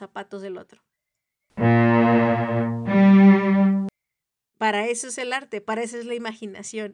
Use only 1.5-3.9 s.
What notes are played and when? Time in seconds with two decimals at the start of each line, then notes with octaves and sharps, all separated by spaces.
1.60 A#2
2.88 G3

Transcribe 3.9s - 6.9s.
Para eso es el arte, para eso es la imaginación.